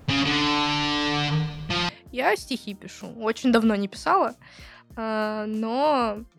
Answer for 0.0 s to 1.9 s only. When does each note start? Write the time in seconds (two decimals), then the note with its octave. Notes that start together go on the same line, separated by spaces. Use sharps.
0.09 C#3
0.26 D3
1.70 F3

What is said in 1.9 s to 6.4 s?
Я стихи пишу. Очень давно не писала, э, но